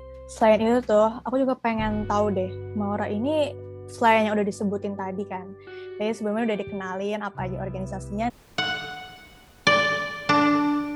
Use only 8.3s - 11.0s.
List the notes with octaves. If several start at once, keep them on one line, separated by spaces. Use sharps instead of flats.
F#5
D5
D4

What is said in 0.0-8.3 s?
selain itu tuh, aku juga pengen tahu deh, Maura ini selain yang udah disebutin tadi kan, jadi sebelumnya udah dikenalin apa aja organisasinya.